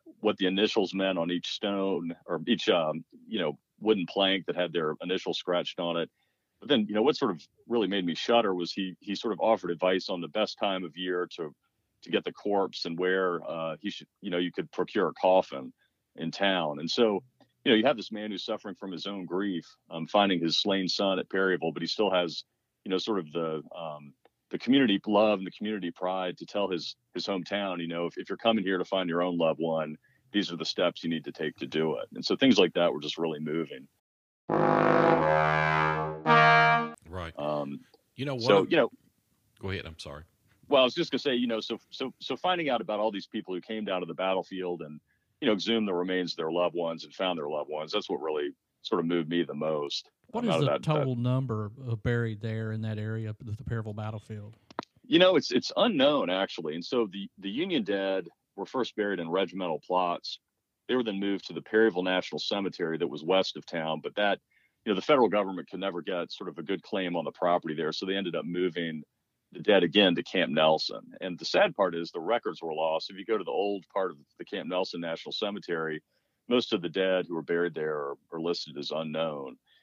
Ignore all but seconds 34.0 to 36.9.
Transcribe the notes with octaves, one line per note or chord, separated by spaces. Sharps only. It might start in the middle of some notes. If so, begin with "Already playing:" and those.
G#1 E3
D#2
D#3 A#3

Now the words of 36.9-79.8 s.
Right. Um, you know, what so you know, go ahead. I'm sorry. Well, I was just gonna say, you know, so so so finding out about all these people who came down to the battlefield and you know exhumed the remains of their loved ones and found their loved ones. That's what really sort of moved me the most. What is the that, total that, number buried there in that area of the Perryville battlefield? You know, it's it's unknown actually. And so the the Union dead were first buried in regimental plots. They were then moved to the Perryville National Cemetery that was west of town, but that you know the federal government could never get sort of a good claim on the property there, so they ended up moving the dead again to Camp Nelson. And the sad part is the records were lost. If you go to the old part of the Camp Nelson National Cemetery, most of the dead who were buried there are, are listed as unknown.